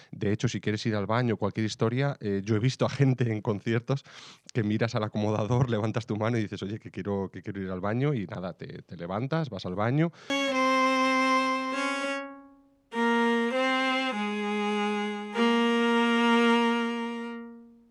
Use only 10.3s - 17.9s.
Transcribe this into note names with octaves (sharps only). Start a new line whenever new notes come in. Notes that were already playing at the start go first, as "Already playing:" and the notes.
Already playing: C#4 C#5
C4 C5
C#4 C#5
A#3 A#4
C4 C5
G#3 G#4
A#3 A#4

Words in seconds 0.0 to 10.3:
De hecho, si quieres ir al baño, cualquier historia, yo he visto a gente en conciertos que miras al acomodador, levantas tu mano y dices, oye, que quiero, que quiero ir al baño y nada, te, levantas, vas al baño